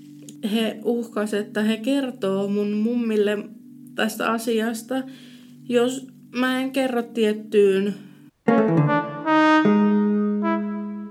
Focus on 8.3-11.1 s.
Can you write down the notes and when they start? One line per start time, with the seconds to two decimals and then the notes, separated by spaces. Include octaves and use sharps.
8.48 A#3 C#4
8.58 A3
8.68 E3
8.77 D3
8.87 D4
9.26 D#4
9.65 G#3
10.43 E4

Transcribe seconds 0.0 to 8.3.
he uhkas, että he kertoo mun mummille tästä asiasta, jos mä en kerro tiettyyn